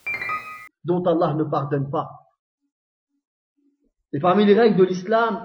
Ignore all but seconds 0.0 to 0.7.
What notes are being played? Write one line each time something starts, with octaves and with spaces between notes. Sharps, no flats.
D7
C7
B6
D#6